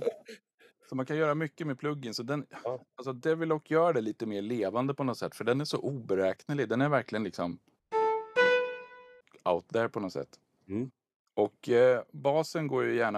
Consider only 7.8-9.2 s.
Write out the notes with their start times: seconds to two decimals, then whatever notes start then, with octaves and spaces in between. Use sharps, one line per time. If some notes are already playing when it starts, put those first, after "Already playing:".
7.92 A4
8.36 B4